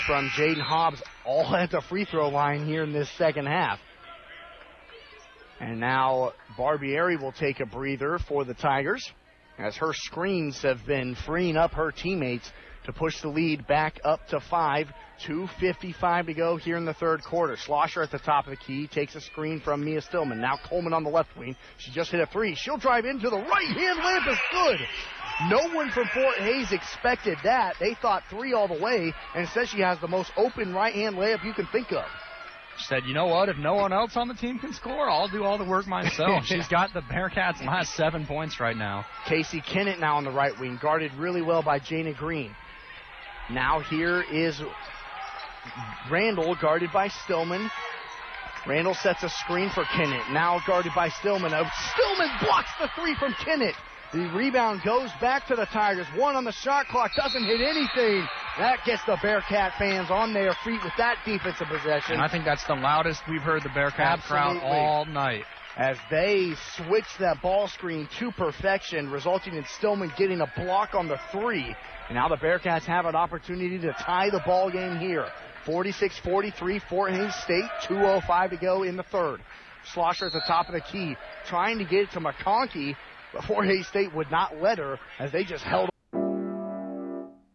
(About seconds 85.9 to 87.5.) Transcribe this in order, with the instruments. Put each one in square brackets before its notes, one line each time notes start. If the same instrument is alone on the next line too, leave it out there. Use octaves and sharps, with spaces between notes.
[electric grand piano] A#2 G3 C#4 E5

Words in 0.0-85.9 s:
from Jaden Hobbs, all at the free throw line here in this second half. And now Barbieri will take a breather for the Tigers as her screens have been freeing up her teammates to push the lead back up to five. 2.55 to go here in the third quarter. Schlosser at the top of the key takes a screen from Mia Stillman. Now Coleman on the left wing. She just hit a three. She'll drive into the right hand lamp is good. No one from Fort Hays expected that. They thought three all the way, and says she has the most open right hand layup you can think of. She said, you know what? If no one else on the team can score, I'll do all the work myself. She's got the Bearcats last seven points right now. Casey Kennett now on the right wing, guarded really well by Jana Green. Now here is Randall, guarded by Stillman. Randall sets a screen for Kennett. Now guarded by Stillman. Uh, Stillman blocks the three from Kennett. The rebound goes back to the Tigers. One on the shot clock doesn't hit anything. That gets the Bearcat fans on their feet with that defensive possession. And I think that's the loudest we've heard the Bearcat Absolutely. crowd all night. As they switch that ball screen to perfection, resulting in Stillman getting a block on the three. And now the Bearcats have an opportunity to tie the ball game here. 46-43, Fort Hays State, 2.05 to go in the third. Schlosser at the top of the key, trying to get it to McConkey, but Fort Hays State would not let her as they just held